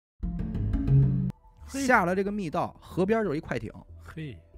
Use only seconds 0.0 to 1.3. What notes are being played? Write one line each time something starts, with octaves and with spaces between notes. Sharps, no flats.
F3
A2
G#1
C#4
C#3
F#3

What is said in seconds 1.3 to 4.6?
嘿下了这个密道，河边就是一快艇，嘿，